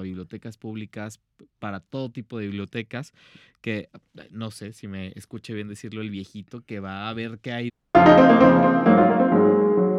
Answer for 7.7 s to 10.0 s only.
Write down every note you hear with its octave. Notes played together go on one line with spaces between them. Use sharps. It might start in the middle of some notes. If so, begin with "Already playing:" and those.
F2 C#3 F3 F4
D#4
C4
A#3
F2 C#3 F3 C4
C4
G#2 F#3 A#3
F4
A#3
C4
G#2 F#3 G#3
F#3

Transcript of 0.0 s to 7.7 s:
bibliotecas públicas, para todo tipo de bibliotecas, que no sé si me escuche bien decirlo el viejito, que va a ver qué hay